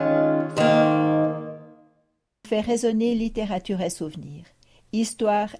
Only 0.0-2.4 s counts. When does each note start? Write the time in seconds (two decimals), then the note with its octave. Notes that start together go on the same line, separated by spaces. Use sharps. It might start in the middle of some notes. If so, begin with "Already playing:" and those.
Already playing: D#3 G#3 C#4 F4
0.57 G#2 D#3 A#3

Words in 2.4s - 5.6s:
fait résonner littérature et souvenirs, histoire